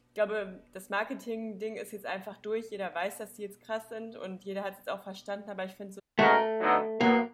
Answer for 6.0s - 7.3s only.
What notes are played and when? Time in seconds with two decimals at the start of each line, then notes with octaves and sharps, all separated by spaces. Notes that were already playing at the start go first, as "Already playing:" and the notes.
6.19 B2 G#3 A3 C#4 F#4 A#4
6.61 D3 F#3 B3 D#4
7.01 A2 F#3 A#3 B3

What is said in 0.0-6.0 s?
Ich glaube, das Marketing-Ding ist jetzt einfach durch. Jeder weiß, dass die jetzt krass sind und jeder hat es jetzt auch verstanden, aber ich finde so